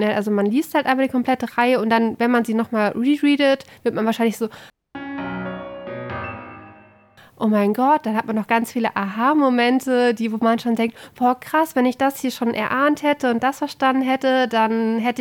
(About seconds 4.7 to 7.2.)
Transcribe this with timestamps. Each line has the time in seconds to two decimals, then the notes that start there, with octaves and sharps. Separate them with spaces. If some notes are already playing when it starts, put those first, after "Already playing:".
4.95 C#4
5.18 B1
5.45 C#5
5.87 B2
6.10 G#1
6.24 E7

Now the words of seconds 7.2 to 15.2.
oh mein Gott, dann hat man noch ganz viele Aha-Momente, die, wo man schon denkt, boah, krass, wenn ich das hier schon erahnt hätte und das verstanden hätte, dann hätte